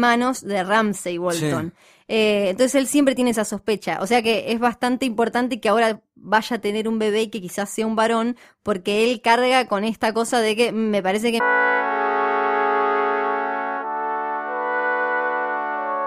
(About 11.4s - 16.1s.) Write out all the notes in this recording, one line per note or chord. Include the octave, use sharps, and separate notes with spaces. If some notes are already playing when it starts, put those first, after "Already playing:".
Already playing: A3 C#4 F#4 B4
G#4
A3 D4 F#4 A4
B4
C#5